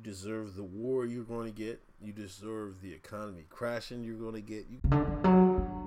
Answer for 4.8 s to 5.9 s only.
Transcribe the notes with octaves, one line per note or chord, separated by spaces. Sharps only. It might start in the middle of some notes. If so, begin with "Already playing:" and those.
C#3
D3
E3
F#3
D4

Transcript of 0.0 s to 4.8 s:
deserve the war you're going to get. You deserve the economy crashing you're going to get. You're